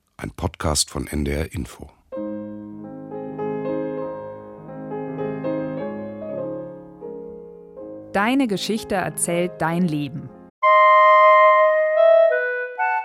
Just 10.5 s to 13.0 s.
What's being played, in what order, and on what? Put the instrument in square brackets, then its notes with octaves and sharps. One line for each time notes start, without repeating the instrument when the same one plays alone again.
[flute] D#5 [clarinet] C6
[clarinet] E5
B4
[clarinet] F#5 [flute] A5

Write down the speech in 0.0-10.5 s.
Ein Podcast von NDR Info. Deine Geschichte erzählt dein Leben.